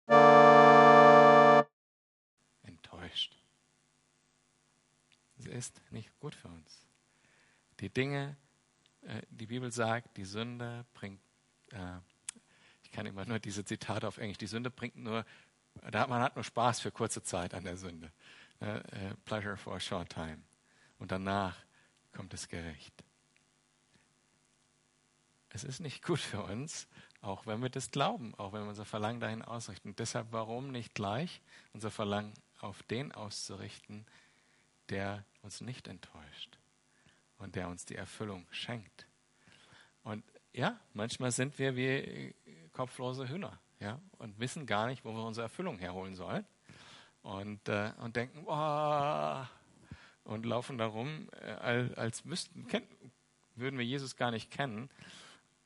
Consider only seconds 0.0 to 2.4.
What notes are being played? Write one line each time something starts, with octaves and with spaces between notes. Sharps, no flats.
D3 A#3 D5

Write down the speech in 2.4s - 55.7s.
enttäuscht. Es ist nicht gut für uns. Die Dinge, äh, die Bibel sagt, die Sünde bringt, äh, ich kann immer nur diese Zitate auf Englisch, die Sünde bringt nur, man hat nur Spaß für kurze Zeit an der Sünde. Äh, pleasure for a short time. Und danach kommt das Gericht. Es ist nicht gut für uns, auch wenn wir das glauben, auch wenn wir unser Verlangen dahin ausrichten. Deshalb, warum nicht gleich unser Verlangen auf den auszurichten, der uns nicht enttäuscht und der uns die Erfüllung schenkt. Und ja, manchmal sind wir wie kopflose Hühner, ja, und wissen gar nicht, wo wir unsere Erfüllung herholen sollen. Und, äh, und denken, oh, und laufen da rum, äh, als müssten, würden wir Jesus gar nicht kennen.